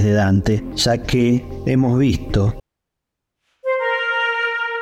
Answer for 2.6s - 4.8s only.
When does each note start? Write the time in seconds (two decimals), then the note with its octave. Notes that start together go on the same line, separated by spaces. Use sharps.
3.64 C5
3.79 A#4